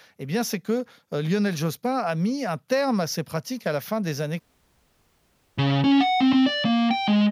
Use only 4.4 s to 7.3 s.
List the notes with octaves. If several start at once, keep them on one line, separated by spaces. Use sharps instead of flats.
C#3
C#4
F#5
C4
C4
D5
A#3
G5
G#3